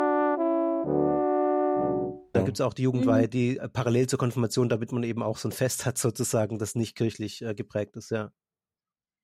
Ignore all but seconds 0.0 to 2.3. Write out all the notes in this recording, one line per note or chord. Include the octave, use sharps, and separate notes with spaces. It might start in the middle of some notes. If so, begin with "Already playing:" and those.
Already playing: D4 F#4
C#4 E4
D2 D3 F#3 B3 D4 F#4
C#2 B2 F#3